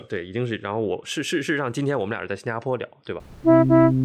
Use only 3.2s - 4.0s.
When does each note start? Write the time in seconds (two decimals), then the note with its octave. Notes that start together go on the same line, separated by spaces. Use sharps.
3.45 C3 E4
3.69 E4